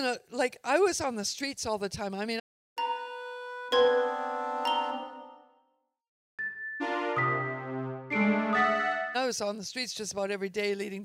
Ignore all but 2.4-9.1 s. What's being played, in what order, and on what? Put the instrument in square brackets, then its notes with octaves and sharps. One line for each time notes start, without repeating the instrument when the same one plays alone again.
[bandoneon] B4 [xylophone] A#5
[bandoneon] B3 C4 D4 [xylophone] B4 C6 G#6
[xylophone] A#5 G7
[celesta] A6
[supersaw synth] D4 F4 A#4
[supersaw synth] C3 [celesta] D#6 B6
[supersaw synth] G#3 A3 D4 [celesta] C7 D7
[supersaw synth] E5 F#5 [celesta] D#6 A6 B6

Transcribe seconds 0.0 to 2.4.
in a like i was on the streets all the time. I mean